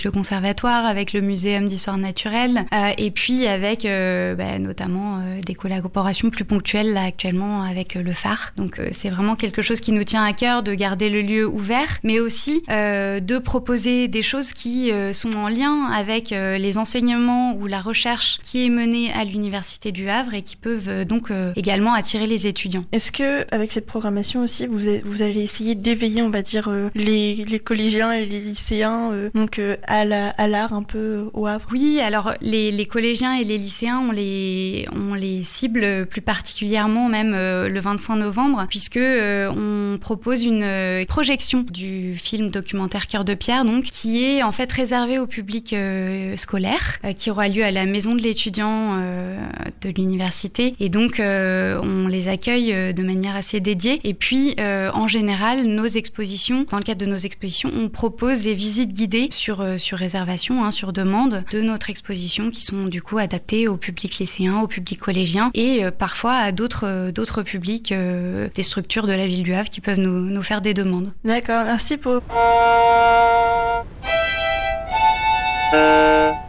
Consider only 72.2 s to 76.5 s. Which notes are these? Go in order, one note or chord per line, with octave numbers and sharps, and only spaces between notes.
A#4 F5
E5 G5
F#5 A5
D#3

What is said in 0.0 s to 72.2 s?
le conservatoire, avec le muséum d'histoire naturelle, et puis avec bah, notamment des collaborations plus ponctuelles là actuellement avec le phare. Donc c'est vraiment quelque chose qui nous tient à cœur de garder le lieu ouvert, mais aussi de proposer des choses choses qui euh, sont en lien avec euh, les enseignements ou la recherche qui est menée à l'université du Havre et qui peuvent euh, donc également attirer les étudiants. Est-ce que avec cette programmation aussi, vous, vous allez essayer d'éveiller, on va dire, les, les, collégiens et les lycéens donc à l'art un peu au Havre? Oui, alors les, les, collégiens et les lycéens, on les on les cible plus particulièrement même le 25 novembre puisque on propose une projection du film documentaire Cœur de pierre donc qui est en fait réservé au public euh, scolaire, euh, qui aura lieu à la maison de l'étudiant euh, de l'université. Et donc, on les accueille de manière assez dédiée. Et puis, en général, nos expositions, dans le cadre de nos expositions, on propose des visites guidées sur, sur réservation, hein, sur demande de notre exposition, qui sont du coup adaptées au public lycéen, au public collégien et parfois à d'autres d'autres publics, des structures de la ville du Havre qui peuvent nous, nous faire des demandes. D'accord, merci pour